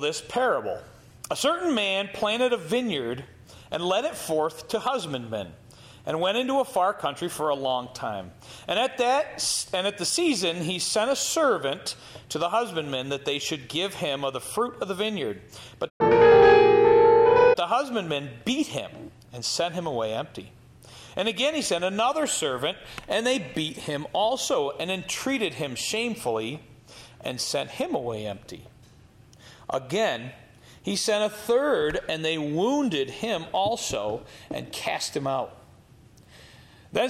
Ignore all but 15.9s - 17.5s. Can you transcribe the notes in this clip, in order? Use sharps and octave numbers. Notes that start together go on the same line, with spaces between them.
A#2 F3 A#3 A4
A#4
G#4
G4
G#4
A4
B4
B4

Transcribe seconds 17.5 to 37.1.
the husbandmen beat him and sent him away empty. And again he sent another servant, and they beat him also and entreated him shamefully and sent him away empty. Again he sent a third, and they wounded him also and cast him out. Then